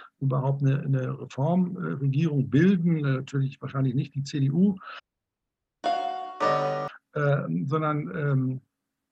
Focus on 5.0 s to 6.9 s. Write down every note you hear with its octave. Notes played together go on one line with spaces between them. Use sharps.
F#4 F5
D3 F#3 G3 B3 D#5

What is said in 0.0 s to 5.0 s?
überhaupt eine, eine Reformregierung bilden? Natürlich wahrscheinlich nicht die CDU,